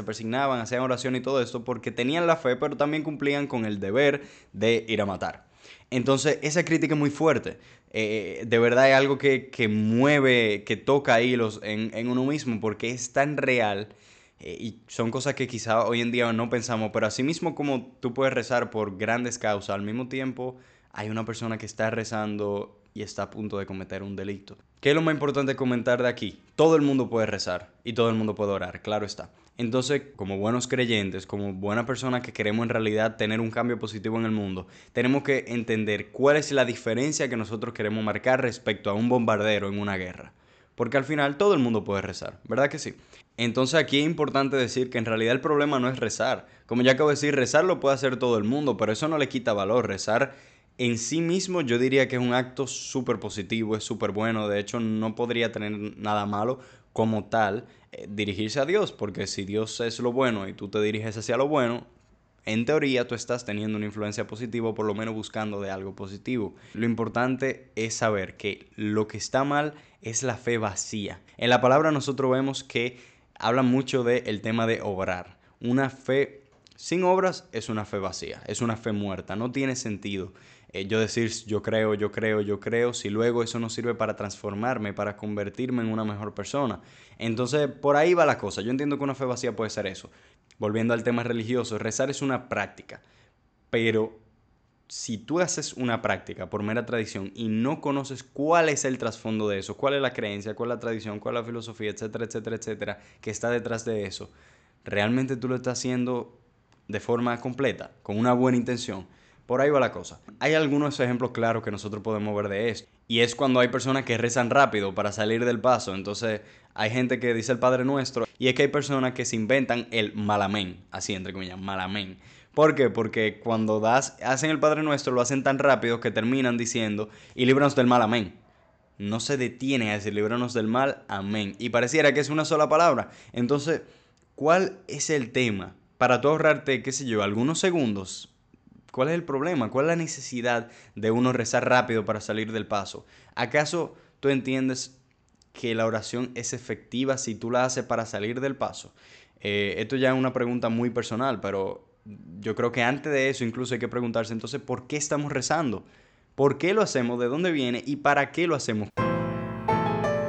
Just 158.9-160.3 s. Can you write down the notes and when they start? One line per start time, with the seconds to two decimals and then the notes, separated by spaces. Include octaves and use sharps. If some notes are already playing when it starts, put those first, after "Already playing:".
158.97 B1 A2 E3 C5 C6
159.68 B1 A2 E3 A4 A5
159.86 G#4 G#5
160.04 D5